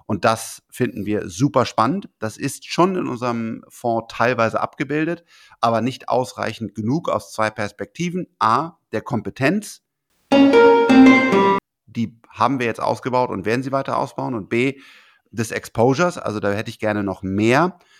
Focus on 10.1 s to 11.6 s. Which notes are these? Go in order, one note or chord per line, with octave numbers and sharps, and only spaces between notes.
C#4
A#4
C4
C5
G3